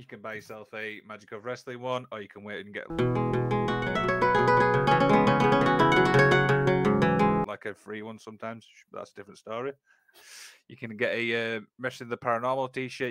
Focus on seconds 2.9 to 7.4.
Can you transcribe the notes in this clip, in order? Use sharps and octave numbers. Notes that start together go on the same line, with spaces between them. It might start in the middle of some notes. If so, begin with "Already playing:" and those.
Already playing: E3
B2
G#3
B2
G#3
B2 F#4
F#3 F#5
E5
B2 C#5
F#3 B4
B2 G#4
B4
F#3 G#4
C#3
E3 C#4
C#4
G#3 B3
C#3 C#4
C#3 B3
C#4
E3 F#4
C#3 E4
F#3 F#5
F#4
C#3 C#5
F#3 F#5
C#3
F#3
G#2
E3
G#3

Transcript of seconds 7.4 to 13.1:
like a free one sometimes. That's a different story. You can get a uh, Wrestling the Paranormal t shirt.